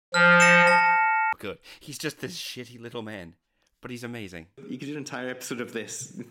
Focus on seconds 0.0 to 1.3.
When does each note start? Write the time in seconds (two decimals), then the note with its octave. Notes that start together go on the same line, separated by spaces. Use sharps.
0.14 F3 F6
0.40 A#6 C#7 E7
0.67 A5